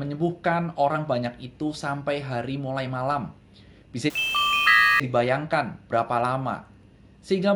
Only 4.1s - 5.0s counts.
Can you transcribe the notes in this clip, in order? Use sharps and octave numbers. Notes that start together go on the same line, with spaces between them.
E7 G7
D6 G7
D#7 G7
D#6 E6 G#6 A#6 B6